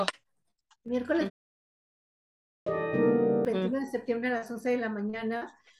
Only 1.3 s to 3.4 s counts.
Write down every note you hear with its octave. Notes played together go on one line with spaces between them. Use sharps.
E3 G4 A4 D5 D#5
C#3 G3 A#3 B3 D#4 A#4